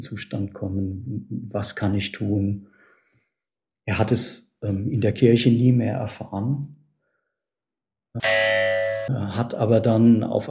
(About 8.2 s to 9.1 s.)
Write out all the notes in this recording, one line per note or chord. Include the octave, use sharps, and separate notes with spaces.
C#5 E5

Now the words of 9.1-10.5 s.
hat aber dann auf